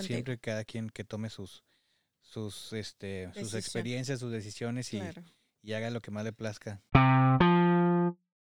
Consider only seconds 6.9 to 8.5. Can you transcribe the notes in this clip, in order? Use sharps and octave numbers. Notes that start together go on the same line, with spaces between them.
C3
F3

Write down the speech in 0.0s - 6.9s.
siempre cada quien que tome sus sus este sus experiencias, sus decisiones y, Claro. y haga lo que más le plazca.